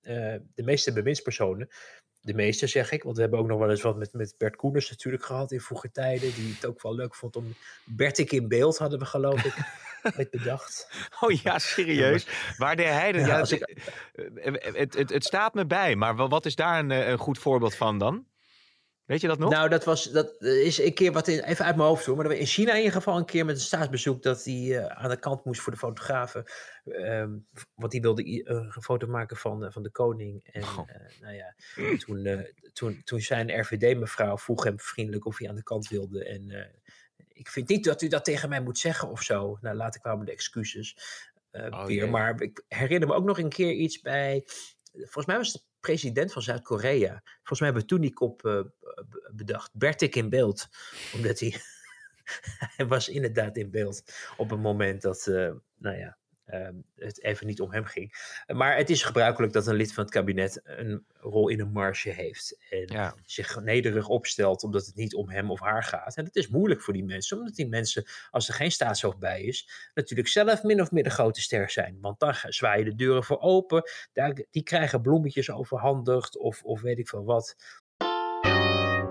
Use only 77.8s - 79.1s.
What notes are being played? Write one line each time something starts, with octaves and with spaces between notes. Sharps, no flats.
F4 A4
G2 F#3 G3 C#4 D#5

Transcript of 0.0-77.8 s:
de meeste bewindspersonen de meeste zeg ik. Want we hebben ook nog wel eens wat met, met Bert Koeners natuurlijk gehad in vroege tijden. Die het ook wel leuk vond om. Bertik in beeld hadden we geloof ik met bedacht. Oh ja, serieus. Waar hij dat? Ja, ik... het, het, het, staat me bij, maar wat is daar een, een goed voorbeeld van dan? Weet je dat nog? Nou, dat, was, dat is een keer wat in, even uit mijn hoofd hoor. Maar in China in ieder geval een keer met een staatsbezoek dat hij uh, aan de kant moest voor de fotografen. Um, want die wilde uh, een foto maken van, uh, van de koning. En oh. nou ja, toen, toen, toen zijn RVD-mevrouw vroeg hem vriendelijk of hij aan de kant wilde. En ik vind niet dat u dat tegen mij moet zeggen of zo. Nou, laat ik wel met de excuses oh, weer. Maar ik herinner me ook nog een keer iets bij. Volgens mij was het president van Zuid-Korea. Volgens mij hebben we toen die kop uh, bedacht. Bertik in beeld. Omdat hij, hij was inderdaad in beeld op het moment dat, uh, nou ja, het even niet om hem ging. Maar het is gebruikelijk dat een lid van het kabinet een rol in een marge heeft. En ja. zich nederig opstelt omdat het niet om hem of haar gaat. En dat is moeilijk voor die mensen, omdat die mensen, als er geen staatshoofd bij is, natuurlijk zelf min of meer de grote ster zijn. Want dan zwaaien de deuren voor open. Daar, die krijgen bloemetjes overhandigd of, of weet ik veel wat.